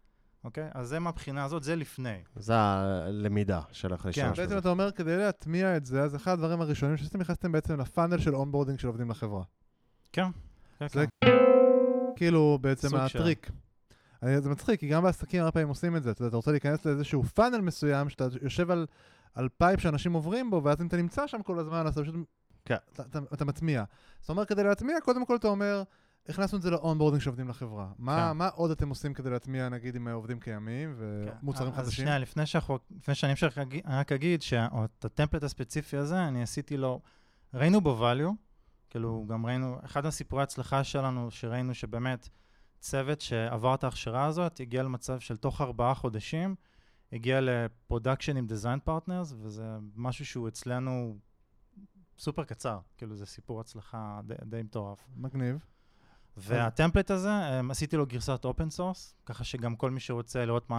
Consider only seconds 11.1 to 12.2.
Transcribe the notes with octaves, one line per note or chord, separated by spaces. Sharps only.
B3 C4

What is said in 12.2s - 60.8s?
כאילו בעצם של- הטריק. אני- זה מצחיק, כי גם בעסקים הרבה פעמים עושים את זה. אתה יודע, אתה רוצה להיכנס לאיזשהו funnel מסוים, שאתה יושב על, על pipe שאנשים עוברים בו, ואז אם אתה נמצא שם כל הזמן, אז אתה פשוט... כן. אתה, אתה, אתה מטמיע. זאת אומרת, כדי להטמיע, קודם כל אתה אומר, הכנסנו את זה ל-onboarding שעובדים לחברה. מה, כן. מה עוד אתם עושים כדי להטמיע, נגיד, עם עובדים קיימים ומוצרים כן. אז חדשים? שנייה, לפני, שאנחנו, לפני שאני אמשיך, רק אגיד שאת ה-template הספציפי הזה, אני עשיתי לו, ראינו בו value, כאילו גם ראינו, אחד הסיפורי ההצלחה שלנו, שראינו שבאמת צוות שעבר את ההכשרה הזאת, הגיע למצב של תוך ארבעה חודשים, הגיע לפרודקשן עם design partners, וזה משהו שהוא אצלנו סופר קצר, כאילו זה סיפור הצלחה די, די מטורף. מגניב. וה-template הזה, אמ, עשיתי לו גרסת open source, ככה שגם כל מי שרוצה לראות מה